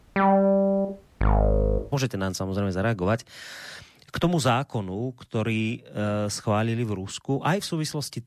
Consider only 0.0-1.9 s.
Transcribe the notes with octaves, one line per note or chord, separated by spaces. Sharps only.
G3
G#1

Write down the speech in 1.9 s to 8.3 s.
môžete nám samozrejme zareagovať k tomu zákonu, ktorý e, schválili v Rusku, aj v súvislosti